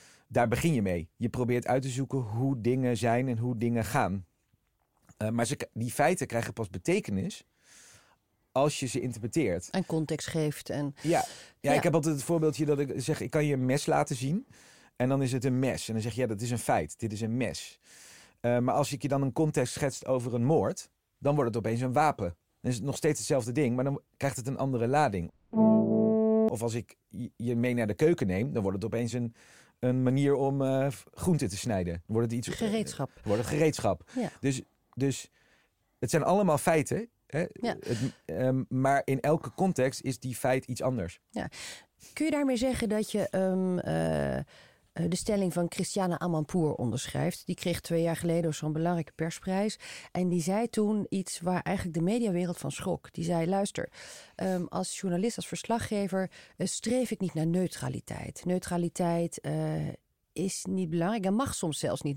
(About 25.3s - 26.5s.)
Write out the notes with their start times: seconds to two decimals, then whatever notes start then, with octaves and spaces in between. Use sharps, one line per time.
25.53 A2 E3 G3 A3
25.89 A3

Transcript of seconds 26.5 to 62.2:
Of als ik je mee naar de keuken neem, dan wordt het opeens een, een manier om uh, groenten te snijden. Dan wordt het iets. Gereedschap. Uh, wordt het gereedschap. Ja. Dus, dus het zijn allemaal feiten. Hè? Ja. Het, um, maar in elke context is die feit iets anders. Ja. Kun je daarmee zeggen dat je um, uh, de stelling van Christiane Amanpour onderschrijft? Die kreeg twee jaar geleden zo'n belangrijke persprijs. En die zei toen iets waar eigenlijk de mediawereld van schrok. Die zei: luister, um, als journalist, als verslaggever, uh, streef ik niet naar neutraliteit. Neutraliteit. Uh, is niet belangrijk en mag soms zelfs niet.